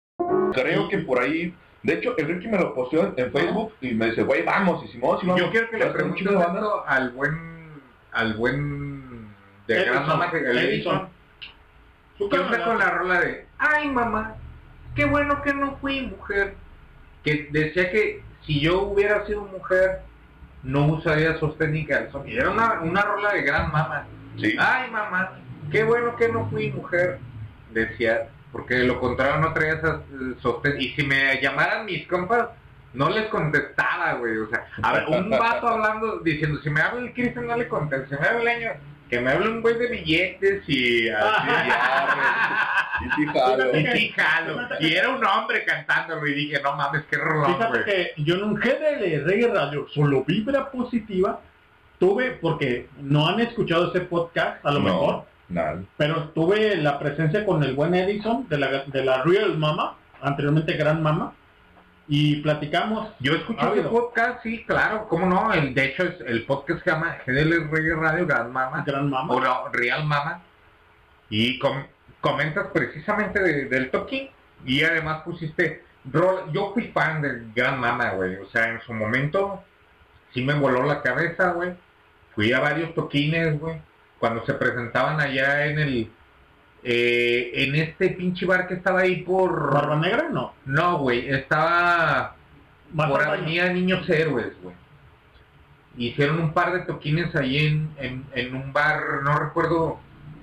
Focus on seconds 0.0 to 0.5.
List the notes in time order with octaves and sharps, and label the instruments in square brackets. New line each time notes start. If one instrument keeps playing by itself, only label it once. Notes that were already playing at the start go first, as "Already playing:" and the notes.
[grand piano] F4
[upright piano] D#3 G#3 [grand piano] F#4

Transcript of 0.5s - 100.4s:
Creo Y- que por ahí. De hecho, el Ricky me lo posteó en, Facebook y me dice, güey, vamos, y Simón, vamos. Yo quiero que le esto al buen, al buen de Edison, gran mamá que el Edison. Edison. ¿Qué onda con la rola de, ay mamá, qué bueno que no fui mujer? Que decía que si yo hubiera sido mujer, no usaría sostén ni calzón. Y era una, una rola de gran mamá. Sí. Ay mamá, qué bueno que no fui mujer, decía, porque de lo contrario no traía esas sostén. Y si me llamaran mis compas, no les contestaba, güey. O sea, a ver, un vato hablando, diciendo, si me habla el Cristian no le contesto, si me habla el año, que me hable un güey de billetes y así. Y sí, jalo. y sí, jalo. Y era un hombre cantándolo y dije, no mames, qué rolón, Fíjate que yo en un GDL Reggae Radio, solo vibra positiva, tuve, porque no han escuchado ese podcast, a lo No, mejor, nada. pero tuve la presencia con el buen Edison de la, de la Real Mama, anteriormente Gran Mama, y platicamos. Yo escuché ese ávido. podcast, sí, claro, cómo no. El, de hecho, es, el podcast se llama GDL Reggae Radio Gran Mama. Gran Mama. O no, Real Mama. Y com- comentas precisamente de- del toquín. Y además pusiste... rol- yo fui fan del Gran Mama, güey. O sea, en su momento sí me voló la cabeza, güey. Fui a varios toquines, güey. Cuando se presentaban allá en el... eh, en este pinche bar que estaba ahí por... ¿Barba Negra? No. No, güey, estaba por. Avenida Niños Héroes, güey. hicieron un par de toquines ahí en, en, en un bar, no recuerdo,